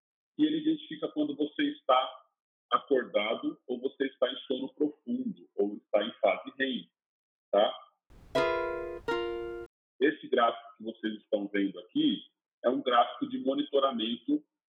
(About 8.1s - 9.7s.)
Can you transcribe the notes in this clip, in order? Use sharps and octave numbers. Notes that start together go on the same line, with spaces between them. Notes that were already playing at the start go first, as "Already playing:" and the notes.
F4 G#4 A#4 B4 E5
F4 A#4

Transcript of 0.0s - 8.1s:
e ele identifica quando você está acordado ou você está em sono profundo ou está em fase REM, tá?